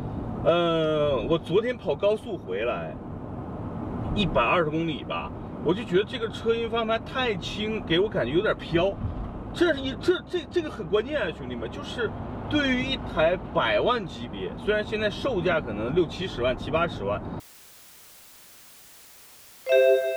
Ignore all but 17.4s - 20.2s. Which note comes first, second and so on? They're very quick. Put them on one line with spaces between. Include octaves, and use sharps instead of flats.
C5 E5 G4